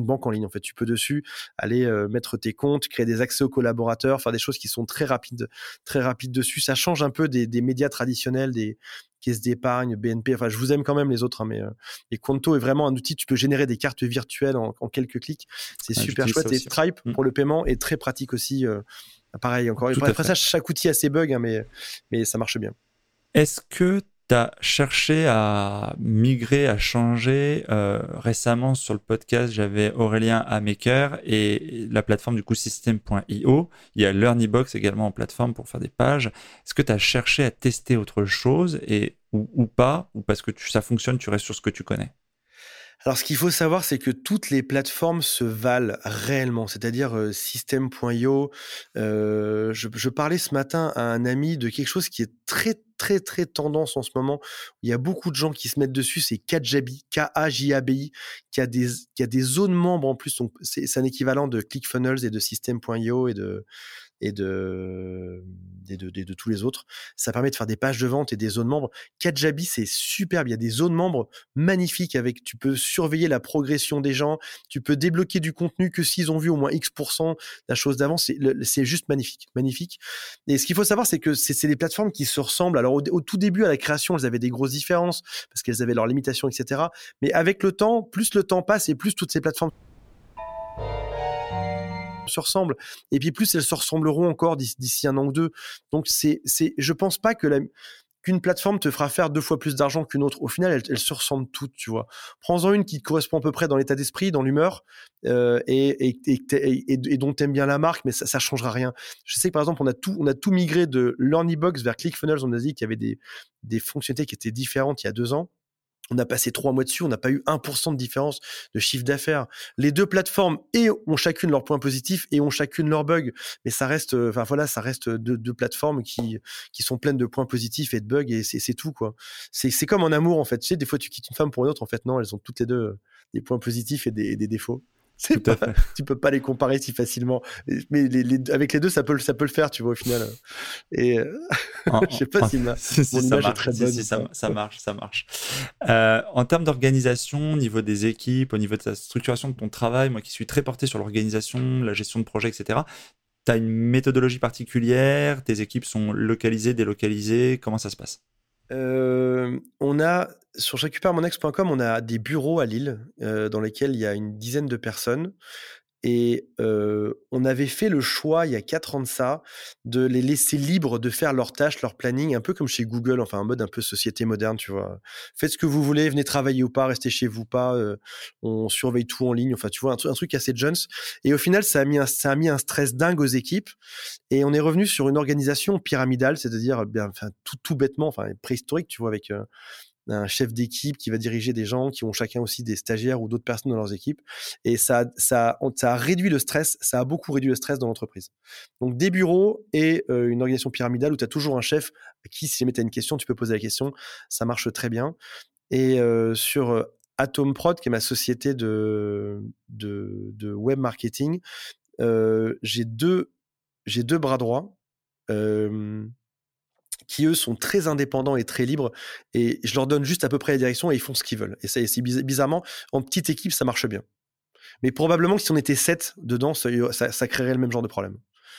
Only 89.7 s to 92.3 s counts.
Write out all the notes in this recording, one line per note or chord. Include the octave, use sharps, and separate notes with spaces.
E5 A5 B5
G#1 D2 G#2 C#3 A4 A#4 F5
A#4 D5 F#5 G#5 A#5
G2 F3 D5 F#5 C7
A#5